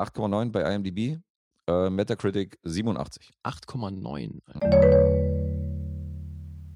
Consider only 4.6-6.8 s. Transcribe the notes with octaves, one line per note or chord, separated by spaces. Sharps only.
E2 D3 F#3 A3 D5
C#5
B4
C#5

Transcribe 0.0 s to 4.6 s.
8,9 bei IMDb, äh, Metacritic 87. 8,9, Alter.